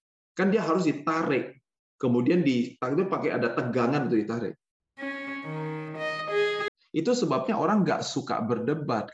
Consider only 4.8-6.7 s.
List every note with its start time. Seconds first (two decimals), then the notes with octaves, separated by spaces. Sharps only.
4.99 C#4
5.44 D#3
5.98 D#5
6.31 G#4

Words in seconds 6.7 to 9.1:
Itu sebabnya orang nggak suka berdebat.